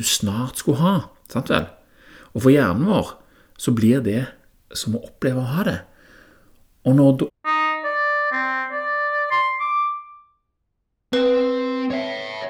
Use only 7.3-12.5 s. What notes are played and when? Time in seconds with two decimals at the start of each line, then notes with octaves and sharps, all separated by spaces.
7.45 D#4
7.84 D5
8.32 C4
8.72 D5
9.31 C6
9.60 D6
11.13 C4 B4
11.91 C#5 E5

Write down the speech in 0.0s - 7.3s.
du snart skulle ha. Sant vel? Og for hjernen vår så blir det som å oppleve å ha det. Og når du,